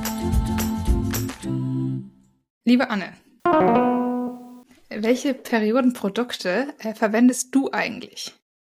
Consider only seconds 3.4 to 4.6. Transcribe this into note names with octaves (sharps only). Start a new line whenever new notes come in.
F4
D#4
F#3
A#3
B3